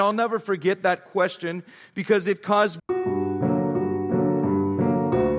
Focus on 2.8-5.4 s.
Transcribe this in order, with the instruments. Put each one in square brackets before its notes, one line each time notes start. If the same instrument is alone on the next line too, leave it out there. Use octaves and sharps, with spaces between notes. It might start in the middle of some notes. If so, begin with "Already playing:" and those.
[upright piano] F#4
G2
D3 F#3 A#3
G2 F#4
D3 F#3 A#3
G2
D3 F#3 A#3
D2 F#4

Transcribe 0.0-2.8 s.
I'll never forget that question because it caused